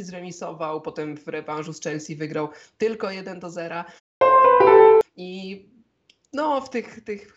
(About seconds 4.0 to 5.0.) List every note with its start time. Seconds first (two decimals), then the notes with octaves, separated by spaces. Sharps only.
4.21 C5
4.44 B4
4.60 G4
4.67 A4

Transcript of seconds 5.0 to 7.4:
i no, w tych, tych